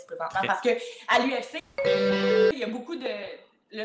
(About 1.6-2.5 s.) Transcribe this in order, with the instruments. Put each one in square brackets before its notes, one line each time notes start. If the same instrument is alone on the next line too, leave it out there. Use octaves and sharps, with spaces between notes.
[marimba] C#5
[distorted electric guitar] G3 [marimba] B4
[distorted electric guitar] G3
[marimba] B4
A4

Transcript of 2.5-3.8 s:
il y a beaucoup de. Le